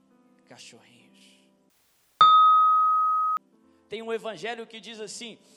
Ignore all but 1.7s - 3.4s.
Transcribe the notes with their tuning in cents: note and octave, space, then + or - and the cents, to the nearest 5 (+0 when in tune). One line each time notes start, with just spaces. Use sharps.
D#6 +25